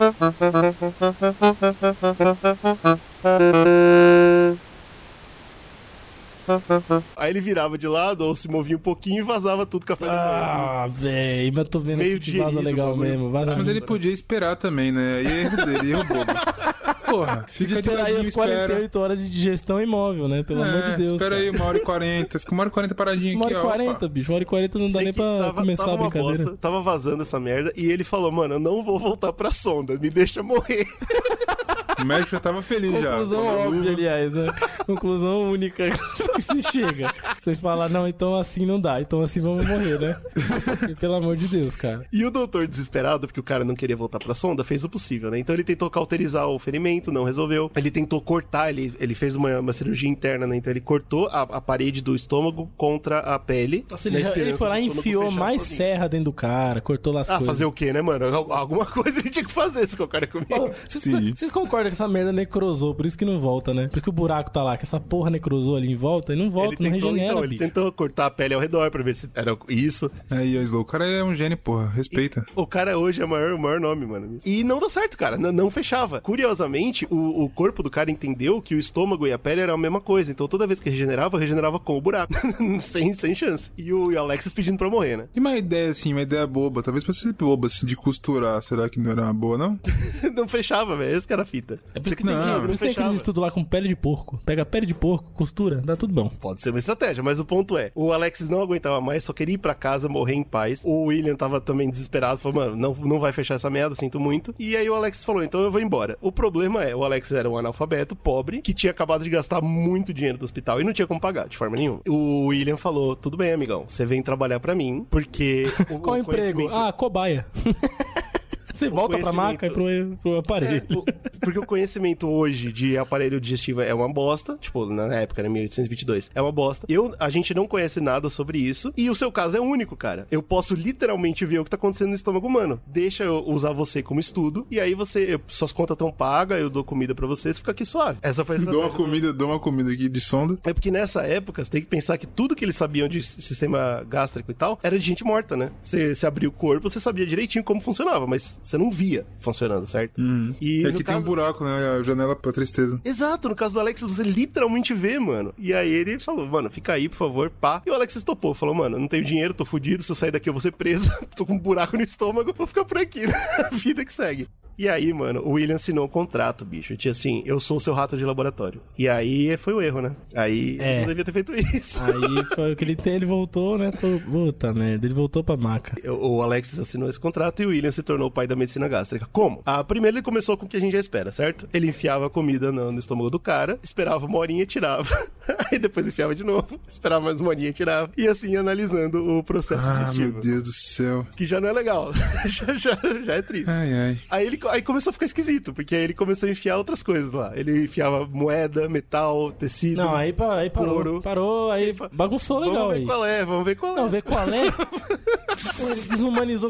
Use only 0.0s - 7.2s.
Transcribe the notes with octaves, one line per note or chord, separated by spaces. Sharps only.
A3
E3
F3
E3
F3
F3
F#3
G3
G#3
G3
G3
F#3
F3
F#3
G3
G#3
E3
F#3
F3
E3
F3
F#3
F3
E3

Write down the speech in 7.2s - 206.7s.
Aí ele virava de lado ou se movia um pouquinho e vazava tudo café da manhã. Ah, véi, mas eu tô vendo Meio aqui que vaza o legal mesmo. Vaza Mas ele podia esperar também, né? Aí é erro dele, erro bobo. Porra, fica de esperar aí as espera. 48 horas de digestão imóvel, né? Pelo amor de É, Deus. Espera cara. aí uma hora e quarenta. Fica uma hora e quarenta paradinho Uma aqui, hora e ó. 40, bicho. Uma hora e 40 não dá Sei nem que pra tava, começar tava a uma brincadeira. bosta, tava vazando essa merda e ele falou, mano, eu não vou voltar pra sonda, me deixa morrer. O médico já tava feliz já. Conclusão Quando a óbvia, aliás, né? Conclusão única se chega. Você fala, não, então assim não dá, então assim vamos morrer, né? E, pelo amor de Deus, cara. E o doutor, desesperado, porque o cara não queria voltar pra sonda, fez o possível, né? Então ele tentou cauterizar o ferimento, não resolveu. Ele tentou cortar, ele, ele fez uma, uma cirurgia interna, né? Então ele cortou a, a parede do estômago contra a pele. Nossa, ele, já- ele foi lá e enfiou mais sozinho. serra dentro do cara, cortou lá as Ah, coisas. fazer o quê, né, mano? Al- Alguma coisa ele tinha que fazer se o cara comigo. Vocês concordam que essa merda necrosou, por isso que não volta, né? Por isso que o buraco tá lá, que essa porra necrosou ali em volta e não volta, Ele não tentou, regenera. então, ele bicho. tentou cortar a pele ao redor pra ver se era isso. Aí, o Slow, o cara é um gênio, porra. Respeita. O cara hoje é o maior, o maior nome, mano. E não deu certo, cara. N- não fechava. Curiosamente, o, o corpo do cara entendeu que o estômago e a pele eram a mesma coisa. Então toda vez que regenerava, regenerava com o buraco. sem, sem chance. E o, e o Alexis pedindo pra morrer, né? E uma ideia, assim, uma ideia boba, talvez pra ser boba, assim, de costurar, será que não era uma boa, não? não fechava, velho. Esse que era a fita. É por isso que, tem, Não, que, não por isso tem aqueles estudos lá com pele de porco. Pega pele de porco, costura, dá tudo bom. Pode ser uma estratégia, mas o ponto é: o Alexis não aguentava mais, só queria ir pra casa, morrer em paz. O William tava também desesperado, falou, mano, não, não vai fechar essa merda, sinto muito. E aí o Alexis falou, então eu vou embora. O problema é: o Alexis era um analfabeto, pobre, que tinha acabado de gastar muito dinheiro do hospital e não tinha como pagar, de forma nenhuma. O William falou: tudo bem, amigão, você vem trabalhar pra mim, porque. Qual o emprego? Ah, cobaia. Você volta pra maca e pro, pro aparelho. É, o- porque o conhecimento hoje de aparelho digestivo é uma bosta, tipo, na época, né, 1822, é uma bosta. Eu, a gente não conhece nada sobre isso, e o seu caso é único, cara. Eu posso literalmente ver o que tá acontecendo no estômago humano. Deixa eu usar você como estudo, e aí você, eu- suas contas tão pagas, eu dou comida pra você, você fica aqui suave. Essa foi a Dou uma comida, dou uma comida aqui de sonda. É porque nessa época, você tem que pensar que tudo que eles sabiam de sistema gástrico e tal era de gente morta, né? Você, você abria o corpo, você sabia direitinho como funcionava, mas você não via funcionando, certo? E é que tem um caso- buraco, né? A janela pra tristeza. Exato, no caso do Alexis, você literalmente vê, mano. E aí ele falou, mano, fica aí, por favor, pá. E o Alexis topou, falou, mano, não tenho dinheiro, tô fudido, se eu sair daqui eu vou ser preso, tô com um buraco no estômago, vou ficar por aqui, né? A vida que segue. E aí, mano, o William assinou um contrato, bicho. Tinha assim, eu sou seu rato de laboratório. E aí foi o erro, né? Aí É. não devia ter feito isso. Aí foi o que ele tem, ele voltou, né? Falou, puta merda, ele voltou pra maca. O o Alexis assinou esse contrato e o William se tornou o pai da medicina gástrica. Como? Ah, primeiro ele começou com o que a gente já espera, certo? Ele enfiava a comida no, no estômago do cara, esperava uma horinha e tirava. Aí depois enfiava de novo, esperava mais uma horinha e tirava. E assim analisando o processo Ah, digestivo. meu Deus do céu. Que já não é legal. já, já, já é triste. Ai, ai. Aí ele aí começou a ficar esquisito, porque aí ele começou a enfiar outras coisas lá. Ele enfiava moeda, metal, tecido. Não, aí, aí parou. Couro. Parou, aí bagunçou legal Vamos ver aí. qual é, vamos ver qual é. Não, ver qual é. Desumanizou.